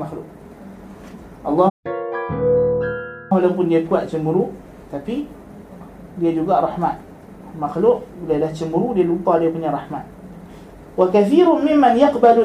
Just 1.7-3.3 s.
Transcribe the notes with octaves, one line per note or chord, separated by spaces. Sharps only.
F4 A#4 C#5 F5 A6 B6
G5 B5 D6 G#6
D#1 G#3 B4
B5
E6 F6 G6 G#6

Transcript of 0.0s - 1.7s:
makhluk. Allah